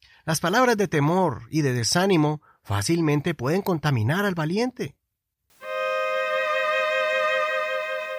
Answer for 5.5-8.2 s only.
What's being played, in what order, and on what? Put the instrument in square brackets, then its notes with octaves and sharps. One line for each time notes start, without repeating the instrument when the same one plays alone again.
[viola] C5 D#5